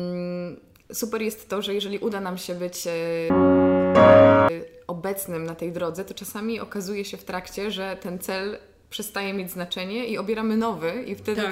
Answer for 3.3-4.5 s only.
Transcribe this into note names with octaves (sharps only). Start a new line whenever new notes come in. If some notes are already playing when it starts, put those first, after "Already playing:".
Already playing: F#2 F#3 C#4
G#2 G#3 C#4 C#5